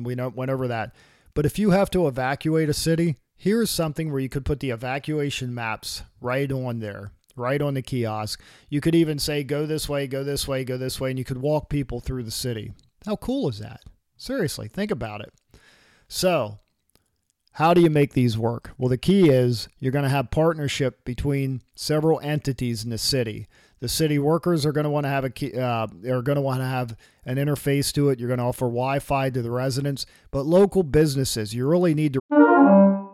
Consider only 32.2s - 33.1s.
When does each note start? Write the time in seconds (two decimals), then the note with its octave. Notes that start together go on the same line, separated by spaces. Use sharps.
32.31 D4
32.39 A#4
32.47 F4
32.55 C#4
32.63 G3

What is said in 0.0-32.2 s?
We went over that. But if you have to evacuate a city, here's something where you could put the evacuation maps right on there, right on the kiosk. You could even say, go this way, go this way, go this way, and you could walk people through the city. How cool is that? Seriously, think about it. So, how do you make these work? Well, the key is you're going to have partnership between several entities in the city. The city workers are going to want to have a key, uh, are going to want to have an interface to it. You're going to offer Wi-Fi to the residents, but local businesses, you really need to